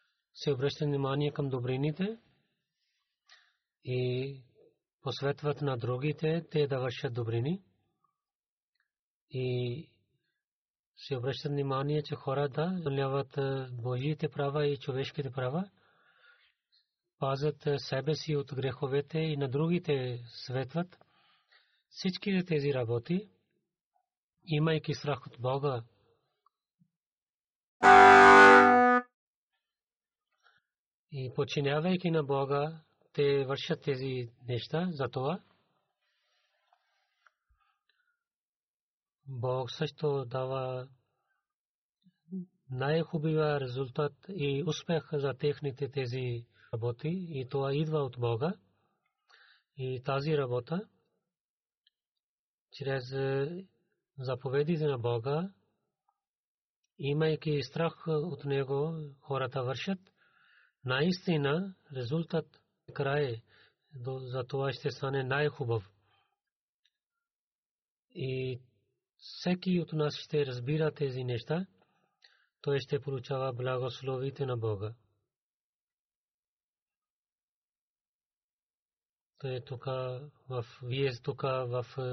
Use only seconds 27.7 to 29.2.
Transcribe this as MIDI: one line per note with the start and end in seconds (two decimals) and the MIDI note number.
27.83 28.74 43
27.83 28.98 59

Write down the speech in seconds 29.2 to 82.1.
и починявайки на Бога, те вършат тези неща, затова Бог също дава най-хубава резултат и успех за техните тези работи и това идва от Бога. И тази работа, чрез заповедите на Бога, имайки страх от Него, хората вършат, наистина резултат край за това ще стане най-хубав. И всеки от нас ще разбира тези неща, той ще получава благословите на Бога. Той тук в вие тук в